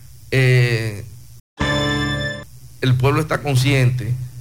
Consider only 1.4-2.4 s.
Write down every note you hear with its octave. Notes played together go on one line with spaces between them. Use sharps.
C#2 A2 D3 C5 D5 A6